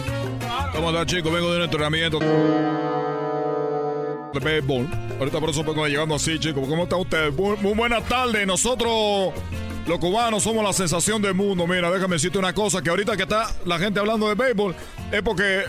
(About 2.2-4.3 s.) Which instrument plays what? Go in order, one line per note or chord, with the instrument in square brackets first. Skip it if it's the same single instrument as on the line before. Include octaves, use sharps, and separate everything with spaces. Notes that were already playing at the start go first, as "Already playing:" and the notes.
[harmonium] D3 B3 [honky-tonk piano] D#3